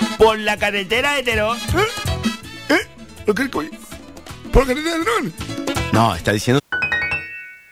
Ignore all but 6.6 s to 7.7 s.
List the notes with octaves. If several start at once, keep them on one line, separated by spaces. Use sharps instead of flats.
F#6
D#7
A#6
C#7
E7